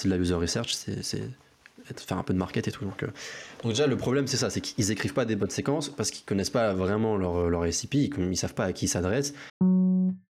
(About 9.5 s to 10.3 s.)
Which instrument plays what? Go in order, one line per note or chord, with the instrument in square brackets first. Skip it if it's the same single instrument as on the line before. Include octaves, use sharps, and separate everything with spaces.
[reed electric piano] F#3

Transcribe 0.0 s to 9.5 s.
c'est de la user research, c'est faire un peu de market et tout. Donc, euh. donc déjà, le problème, c'est ça, c'est qu'ils écrivent pas des bonnes séquences parce qu'ils connaissent pas vraiment leur, leur SCP, ils, ils savent pas à qui ils s'adressent.